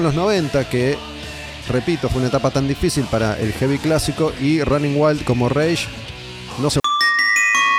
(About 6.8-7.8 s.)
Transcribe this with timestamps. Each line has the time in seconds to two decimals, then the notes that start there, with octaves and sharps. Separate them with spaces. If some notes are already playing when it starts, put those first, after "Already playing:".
6.84 D6
7.01 A#6
7.19 B6
7.36 D#7
7.55 C#6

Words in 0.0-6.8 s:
los 90, que, repito, fue una etapa tan difícil para el heavy clásico, y Running Wild como Rage, no se